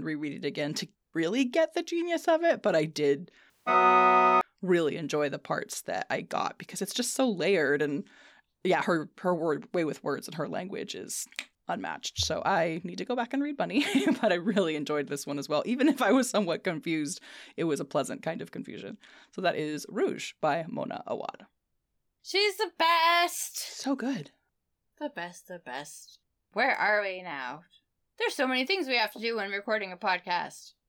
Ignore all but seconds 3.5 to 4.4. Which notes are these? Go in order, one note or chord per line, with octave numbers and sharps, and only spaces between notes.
F#3 B3 E5 F#5 D#6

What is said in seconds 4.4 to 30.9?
really enjoy the parts that I got because it's just so layered and yeah, her her word way with words and her language is unmatched. So I need to go back and read Bunny, but I really enjoyed this one as well. Even if I was somewhat confused, it was a pleasant kind of confusion. So that is Rouge by Mona Awad. She's the best. So good. The best, the best. Where are we now? There's so many things we have to do when recording a podcast.